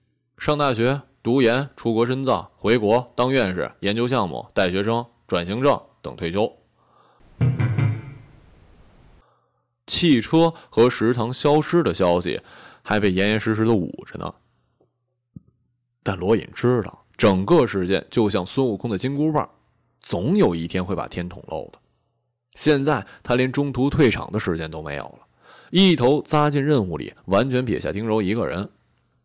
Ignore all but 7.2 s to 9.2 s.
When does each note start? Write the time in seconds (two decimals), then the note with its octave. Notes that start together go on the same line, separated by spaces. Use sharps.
7.41 B2 D#3
7.59 G#2 B2
7.78 A2 C#3